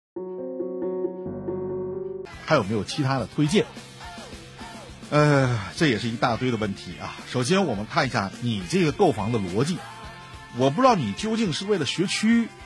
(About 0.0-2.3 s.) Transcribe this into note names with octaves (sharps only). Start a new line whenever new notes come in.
F#3
C4
F#3
F#3
F#3
G1
F#3
F#3
G3